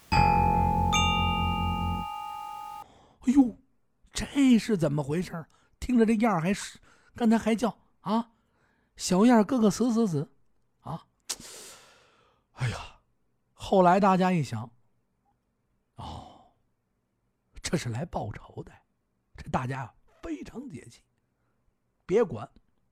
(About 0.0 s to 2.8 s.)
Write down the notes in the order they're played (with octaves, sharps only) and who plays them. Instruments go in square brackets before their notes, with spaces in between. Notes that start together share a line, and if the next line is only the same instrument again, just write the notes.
[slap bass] F1 E2 [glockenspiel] G#5 A5
[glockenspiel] D#6 D7 F7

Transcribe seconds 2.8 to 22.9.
哎呦，这是怎么回事？听着这样还是刚才还叫啊，小燕哥哥死死死啊！哎呀，后来大家一想，哦，这是来报仇的，这大家非常解气。别管